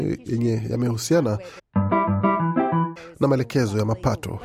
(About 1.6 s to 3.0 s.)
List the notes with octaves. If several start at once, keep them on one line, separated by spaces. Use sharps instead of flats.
G2
G3 E4
G2
G3 E4
E3
C4 E4 G4
E3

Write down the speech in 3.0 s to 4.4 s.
na maelekezo ya mapato.